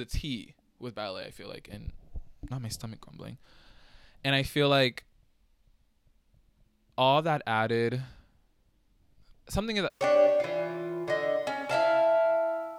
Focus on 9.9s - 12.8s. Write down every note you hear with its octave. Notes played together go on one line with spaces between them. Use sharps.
D4 G4 C#5
E3 F4
D3 D#5
C#4
E4 E5 F5 A5